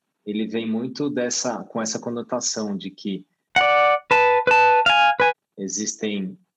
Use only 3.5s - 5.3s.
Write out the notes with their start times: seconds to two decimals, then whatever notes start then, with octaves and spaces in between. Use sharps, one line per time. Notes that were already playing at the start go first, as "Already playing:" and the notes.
3.56 D5 F#5
4.11 B4 A5
4.47 B4 A5
4.86 F5 G#5
5.20 B4 G#5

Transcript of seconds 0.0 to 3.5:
ele vem muito dessa, com essa conotação de que